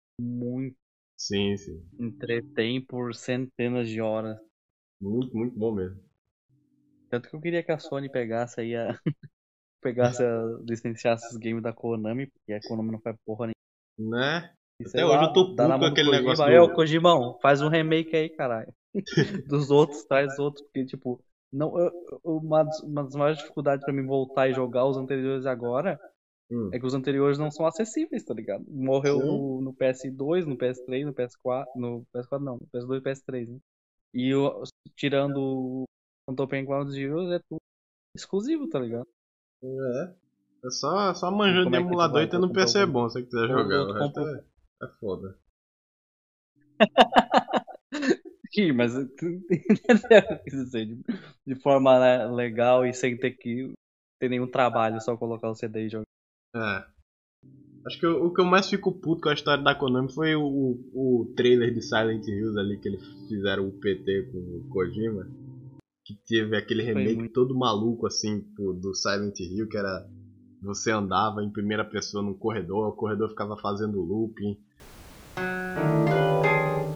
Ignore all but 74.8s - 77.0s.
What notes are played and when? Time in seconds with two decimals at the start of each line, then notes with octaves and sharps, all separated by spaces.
75.37 F#3
75.76 D3 D#3 A3 E4
76.07 B3 C#4 F4 G4 B4
76.43 F3 G#4